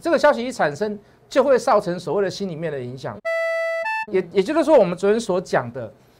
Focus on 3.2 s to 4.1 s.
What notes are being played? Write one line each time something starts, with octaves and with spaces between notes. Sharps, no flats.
E5
A5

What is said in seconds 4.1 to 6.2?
也也就是说，我们昨天所讲的，